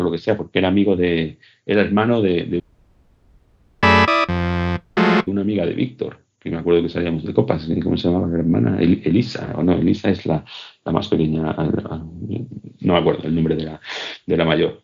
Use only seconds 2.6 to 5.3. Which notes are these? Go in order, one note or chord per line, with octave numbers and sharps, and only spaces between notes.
F#2 A3 G#4 D5 B5 E6
E4 D5 D#6
F2
F3 F#3 G#3 A3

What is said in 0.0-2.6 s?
lo que sea, porque era amigo de, era hermano de, de